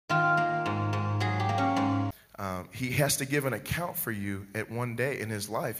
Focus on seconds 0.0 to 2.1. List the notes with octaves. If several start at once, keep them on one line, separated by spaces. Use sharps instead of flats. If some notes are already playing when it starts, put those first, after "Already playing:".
D#3 F4
A#3
G#2
G#2
F#3 G#4
G4
A#3
C#4
G#2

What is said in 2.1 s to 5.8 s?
Um, he has to give an account for you at one day in his life.